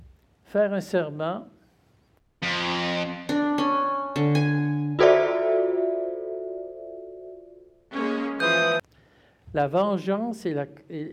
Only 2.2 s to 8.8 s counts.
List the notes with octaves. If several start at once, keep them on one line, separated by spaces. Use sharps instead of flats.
F2
D4
C#4
D3
G#5
F4 F#4 A4 C5 D5 E5
G#3 A#3 C#4
E3 F3 D#6 G6